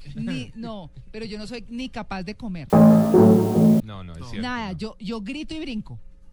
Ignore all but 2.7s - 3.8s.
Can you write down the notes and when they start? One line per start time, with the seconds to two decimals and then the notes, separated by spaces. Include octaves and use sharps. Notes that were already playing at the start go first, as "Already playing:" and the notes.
2.73 A1
3.14 A2 F#3
3.55 A1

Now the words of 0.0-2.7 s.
ni, no, pero yo no soy ni capaz de comer.